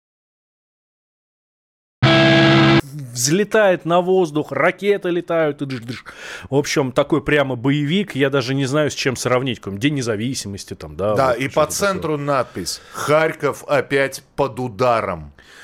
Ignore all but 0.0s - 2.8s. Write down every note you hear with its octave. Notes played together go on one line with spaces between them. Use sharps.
C#2 E4